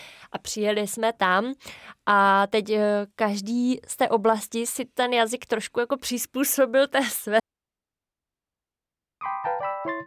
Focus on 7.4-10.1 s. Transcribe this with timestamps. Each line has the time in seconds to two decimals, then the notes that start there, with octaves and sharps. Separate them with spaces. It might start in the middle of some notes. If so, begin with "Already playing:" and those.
9.21 G5 B5 C6 D6 D#6
9.44 B4 F5 G5 A5 A#5
9.60 D5 G5 B5 E6
9.85 E4 C#5 C6 A6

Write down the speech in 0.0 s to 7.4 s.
A přijeli jsme tam a teď eh, každý z té oblasti si ten jazyk trošku jako přizpůsobil té své